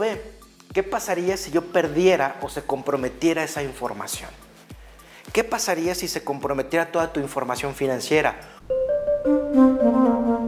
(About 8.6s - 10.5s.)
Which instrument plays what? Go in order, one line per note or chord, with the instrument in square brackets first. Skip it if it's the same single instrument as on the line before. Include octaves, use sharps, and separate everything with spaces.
[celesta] C5
D5
D5
[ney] D4 [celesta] C5
[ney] C4
[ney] A#3 [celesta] D5
[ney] C4
A#3
A#3